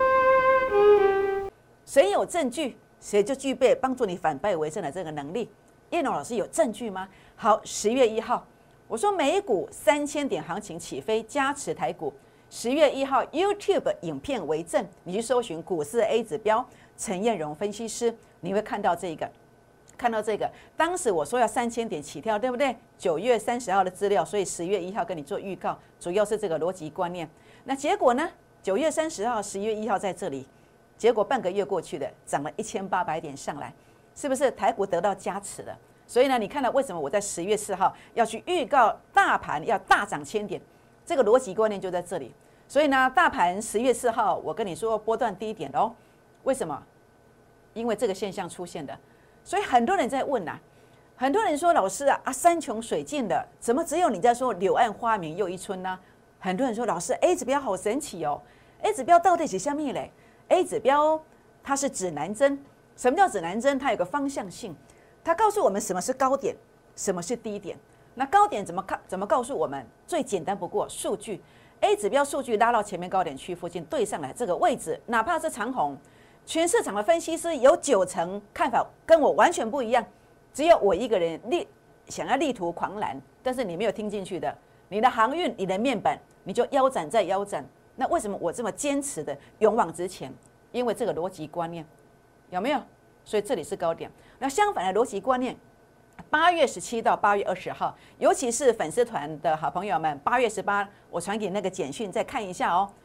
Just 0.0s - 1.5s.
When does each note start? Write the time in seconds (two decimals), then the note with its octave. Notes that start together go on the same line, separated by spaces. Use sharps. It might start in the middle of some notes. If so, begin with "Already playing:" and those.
Already playing: C5
0.71 G#4
1.01 G4